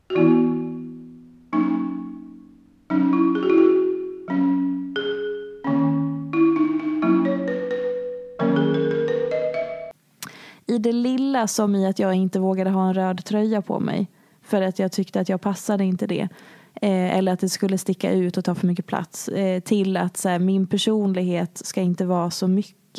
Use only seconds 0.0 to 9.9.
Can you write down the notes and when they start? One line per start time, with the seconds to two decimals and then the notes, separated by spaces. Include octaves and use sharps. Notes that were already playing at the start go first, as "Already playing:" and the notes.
0.10 F#4
0.15 E3 B3 E4
1.53 F#3 A#3 C#4 D#4
2.90 F#3 C#4 D#4
3.13 E4
3.35 G#4
3.43 F#4
3.50 E4
3.58 F#4
4.28 F#3 C#4
4.96 G#4
5.64 D#3 A#3 C#4
6.33 E4
6.56 D#4
6.80 D#4
7.02 F#3 A#3 C#4 E4
7.25 C#5
7.48 B4
7.71 B4
8.39 D#3 F#3 A#3 C#4 A#4
8.56 G#4
8.74 A#4
8.91 A#4
9.08 B4
9.31 D#5
9.54 E5